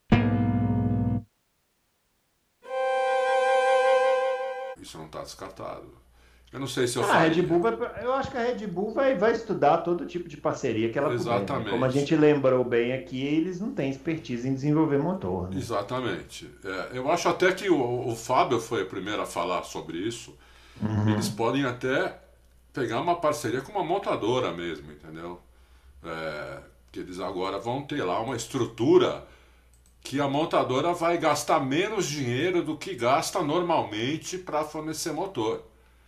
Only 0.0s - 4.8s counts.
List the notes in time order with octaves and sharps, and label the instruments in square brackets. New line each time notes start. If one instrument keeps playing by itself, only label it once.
[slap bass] B1 G#2 A#3 B3
[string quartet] B4 C5 G5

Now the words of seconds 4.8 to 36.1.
Isso não está descartado. Eu não sei se eu ah, a Red Bull vai, Eu acho que a Red Bull vai, vai estudar todo tipo de parceria que ela Exatamente. Puder, né? Como a gente lembrou bem aqui, eles não têm expertise em desenvolver motor. Né? Exatamente. É, eu acho até que o, o, Fábio foi o primeiro a falar sobre isso. Uhum. Eles podem até pegar uma parceria com uma montadora mesmo, entendeu? É, que eles agora vão ter lá uma estrutura que a montadora vai gastar menos dinheiro do que gasta normalmente para fornecer motor.